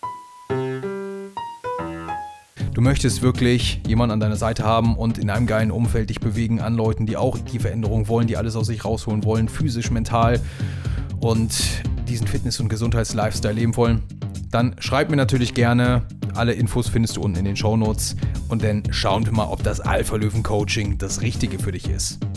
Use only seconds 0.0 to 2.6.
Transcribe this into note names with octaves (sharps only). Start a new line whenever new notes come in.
B5
C3
G3
A#5
B4
E2
G#5